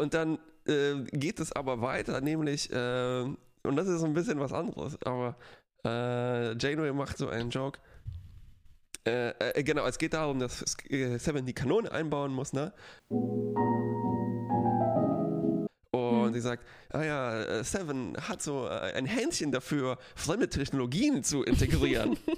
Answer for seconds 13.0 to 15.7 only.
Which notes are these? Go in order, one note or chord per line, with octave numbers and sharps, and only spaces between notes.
A#2 G#3 B3
A#2 G#3 B3 A#5
A#2 G3 B3
A#2 G3 B3 G#5
G5
E5
C#3 E3 G#3 D#5
E5
C#3 E3 G#3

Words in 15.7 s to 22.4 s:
Und hm. sie sagt, ah ja, äh, Seven hat so ein Händchen dafür, fremde Technologien zu integrieren.